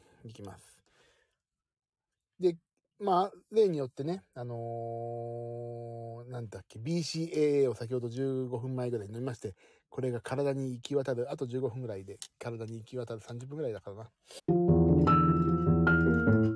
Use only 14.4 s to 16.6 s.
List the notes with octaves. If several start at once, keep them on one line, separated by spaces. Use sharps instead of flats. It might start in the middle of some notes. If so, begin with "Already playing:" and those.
F3
E2
D3
E2 E6
F3
F3
E2
E3 F6
A#3
A2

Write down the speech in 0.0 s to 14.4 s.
行きます。で、まあ、例によってね、あのー、なんだっけ、BCAA を先ほど15分前ぐらいに飲みまして、これが体に行き渡る、あと15分ぐらいで体に行き渡る30分ぐらいだからな。